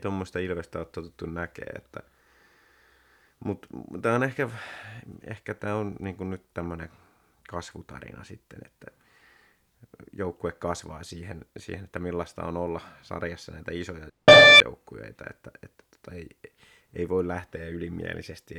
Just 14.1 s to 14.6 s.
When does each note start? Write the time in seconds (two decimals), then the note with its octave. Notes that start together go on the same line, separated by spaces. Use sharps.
14.28 D5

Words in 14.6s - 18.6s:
joukkueita, että, että tota, ei, ei voi lähteä ylimielisesti,